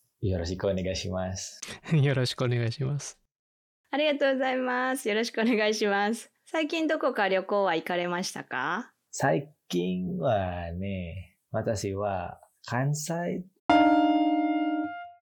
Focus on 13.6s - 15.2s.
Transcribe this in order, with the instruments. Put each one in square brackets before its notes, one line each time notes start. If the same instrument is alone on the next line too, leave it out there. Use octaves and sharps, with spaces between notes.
[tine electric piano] D4 D#4 [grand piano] F5